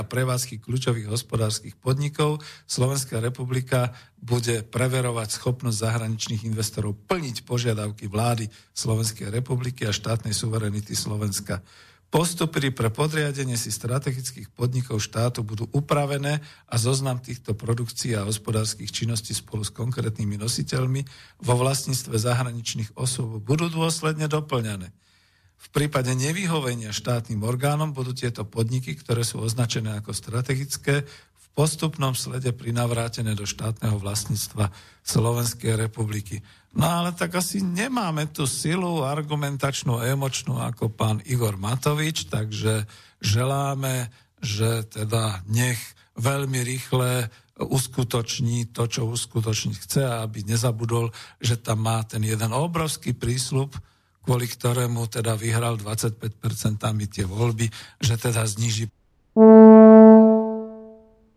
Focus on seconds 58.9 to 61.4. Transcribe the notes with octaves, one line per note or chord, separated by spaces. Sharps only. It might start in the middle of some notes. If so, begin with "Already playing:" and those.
A3